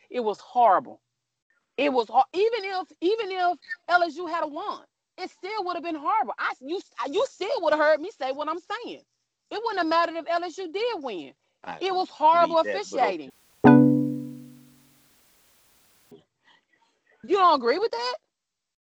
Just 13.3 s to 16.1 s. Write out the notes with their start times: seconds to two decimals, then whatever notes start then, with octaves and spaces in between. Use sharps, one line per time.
13.64 C#3 B3 D4 B4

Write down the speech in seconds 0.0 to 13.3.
It was horrible. It was even if even if LSU had a won, it still would have been horrible. I you you still would have heard me say what I'm saying. It wouldn't have mattered if LSU did win. I It was horrible that, officiating.